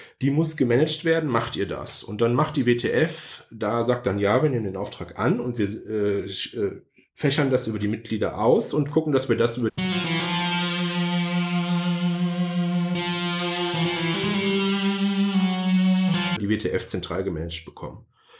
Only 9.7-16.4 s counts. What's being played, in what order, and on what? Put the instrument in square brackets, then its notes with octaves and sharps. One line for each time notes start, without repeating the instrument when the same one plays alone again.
[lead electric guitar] F#3
F3
E3
F3
F3
E3
F3
E3
G3
G#3
G3
F#3
E3
F3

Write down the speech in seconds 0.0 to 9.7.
die muss gemanagt werden, macht ihr das? Und dann macht die WTF, da sagt dann ja, wir nehmen den Auftrag an und wir äh, äh, fächern das über die Mitglieder aus und gucken, dass wir das über